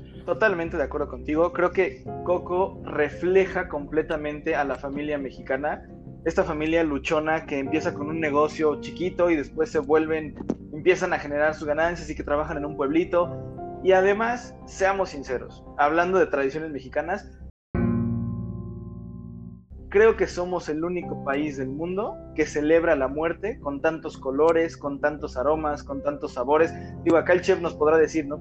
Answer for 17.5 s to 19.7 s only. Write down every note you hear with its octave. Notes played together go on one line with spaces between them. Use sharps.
B1 G2 A#2 C#3 F3 F#3